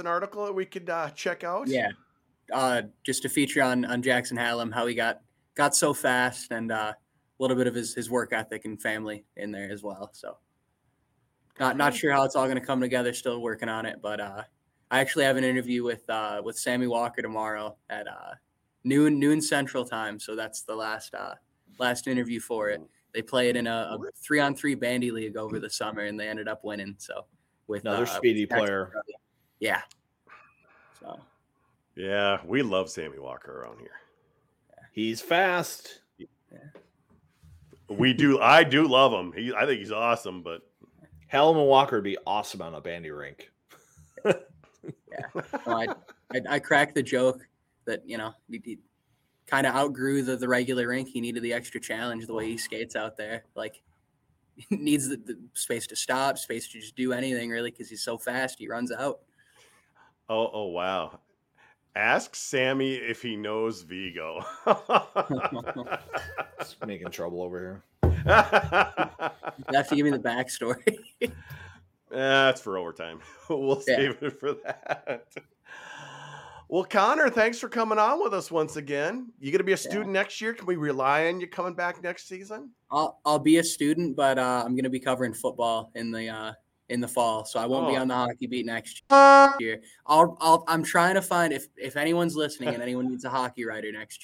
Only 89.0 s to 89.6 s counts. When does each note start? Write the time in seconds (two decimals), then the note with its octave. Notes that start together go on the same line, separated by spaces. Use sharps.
89.11 C#4